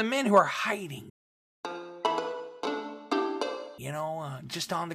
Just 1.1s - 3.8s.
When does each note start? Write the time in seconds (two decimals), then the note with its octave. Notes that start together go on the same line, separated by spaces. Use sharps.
1.65 F3
2.05 E3 E5 B5
2.18 B4
2.63 F3 A3 D4
3.11 D4 E4 G4
3.41 C5 D5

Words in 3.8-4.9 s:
you know, uh, just on the